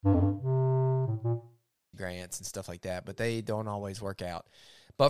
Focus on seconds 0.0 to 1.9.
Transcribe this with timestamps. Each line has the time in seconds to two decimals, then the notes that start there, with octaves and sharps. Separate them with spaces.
0.05 G2
0.14 F2
0.21 G2
0.38 C3
1.06 A2
1.24 A#2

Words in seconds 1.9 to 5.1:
Grants and stuff like that, but they don't always work out. But